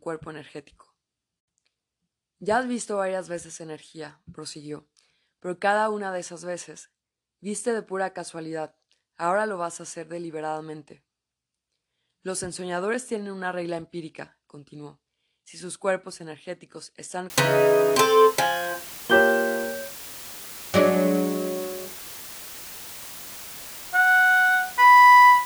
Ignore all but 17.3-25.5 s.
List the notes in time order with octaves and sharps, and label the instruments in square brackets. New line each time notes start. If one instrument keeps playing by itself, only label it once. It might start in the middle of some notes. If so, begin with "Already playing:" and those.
[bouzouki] C#3 E3 D#4
C4 A4
F3 G#5
[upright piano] A#3 G4 [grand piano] F4 D6 E7 [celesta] C#5 G6 G7
[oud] F#3 G#3 D4
[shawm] F#5
B5